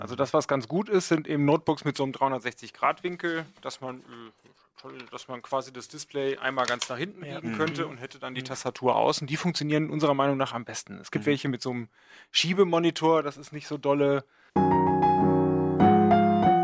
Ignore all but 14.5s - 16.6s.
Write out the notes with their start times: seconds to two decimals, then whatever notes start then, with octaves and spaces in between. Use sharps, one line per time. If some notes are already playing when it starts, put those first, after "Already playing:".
14.56 F#2 D#3 F#3 G#5
14.71 A#5
14.87 G#5
15.02 G#5
15.18 F#2 D#3 F#3
15.80 G#2 F3 F#5
16.11 F5
16.42 F3 F#5